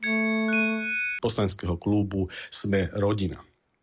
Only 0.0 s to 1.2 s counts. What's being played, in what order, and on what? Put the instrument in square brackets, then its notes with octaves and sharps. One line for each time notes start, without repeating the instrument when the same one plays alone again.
[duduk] A3 [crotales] G#6 C#7
[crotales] F#6 D#7